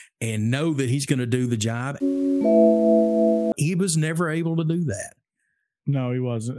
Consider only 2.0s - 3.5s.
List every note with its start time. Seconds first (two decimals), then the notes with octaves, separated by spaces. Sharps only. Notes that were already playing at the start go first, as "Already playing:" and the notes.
Already playing: C#4 F#4 C#5
2.41 A3 E4 B4 E5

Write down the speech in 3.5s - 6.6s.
He was never able to do that. No, he wasn't.